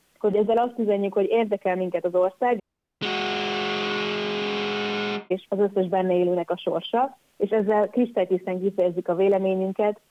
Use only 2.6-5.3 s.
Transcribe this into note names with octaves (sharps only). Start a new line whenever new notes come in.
G#3 F#4